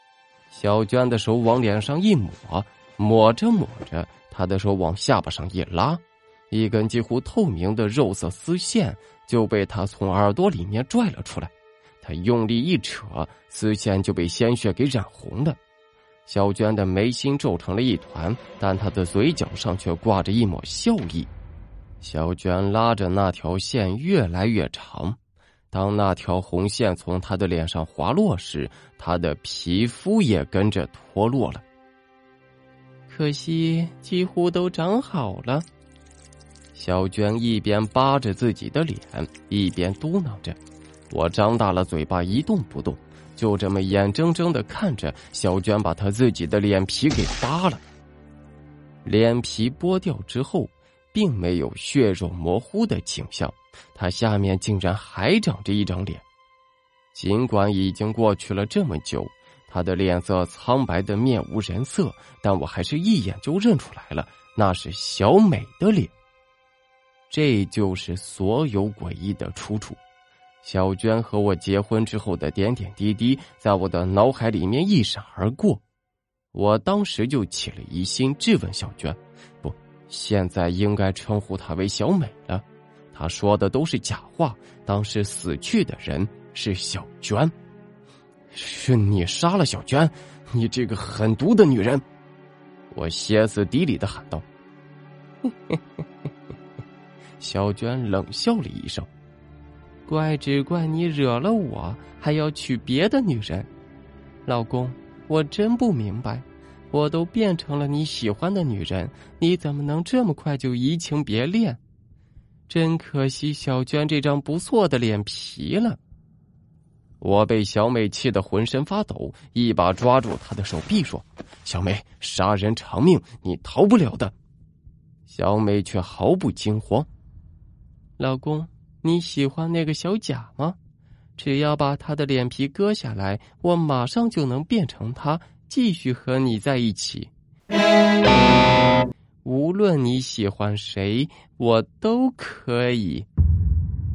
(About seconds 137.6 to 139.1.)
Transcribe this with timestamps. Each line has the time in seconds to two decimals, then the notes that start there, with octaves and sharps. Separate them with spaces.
137.74 G#3 E4 G#4
138.25 C2 B2 C5 D#5 A5